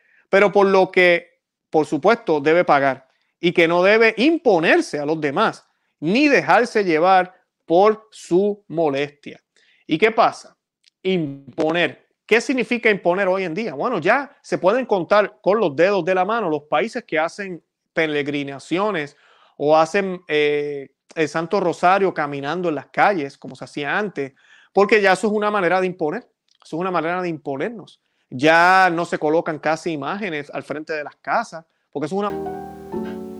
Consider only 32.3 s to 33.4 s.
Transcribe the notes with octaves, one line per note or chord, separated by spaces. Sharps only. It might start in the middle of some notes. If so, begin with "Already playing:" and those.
Already playing: D#2 D#3 G3 G5
F#5
G5
F#2 F#3 A3 A5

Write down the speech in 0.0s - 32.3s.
pero por lo que, por supuesto, debe pagar y que no debe imponerse a los demás, ni dejarse llevar por su molestia. ¿Y qué pasa? imponer. ¿Qué significa imponer hoy en día? Bueno, ya se pueden contar con los dedos de la mano los países que hacen peregrinaciones o hacen eh, el Santo Rosario caminando en las calles, como se hacía antes, porque ya eso es una manera de imponer, es una manera de imponernos. Ya no se colocan casi imágenes al frente de las casas, porque eso es una